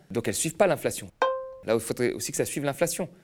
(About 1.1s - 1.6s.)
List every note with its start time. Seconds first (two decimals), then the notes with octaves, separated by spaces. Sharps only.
1.22 C5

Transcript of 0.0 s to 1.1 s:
Donc elles ne suivent pas l'inflation.